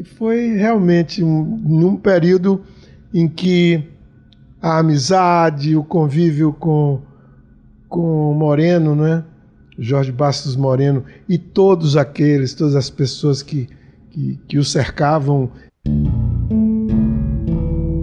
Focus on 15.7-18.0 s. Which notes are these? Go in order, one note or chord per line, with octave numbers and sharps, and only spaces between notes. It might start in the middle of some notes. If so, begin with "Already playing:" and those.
D2
A#1 F2
A3
G1 C2 A2
D1 E3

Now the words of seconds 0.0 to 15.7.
foi realmente um, num período em que a amizade, o convívio com, com o Moreno, né? Jorge Bastos Moreno e todos aqueles, todas as pessoas que, que, que o cercavam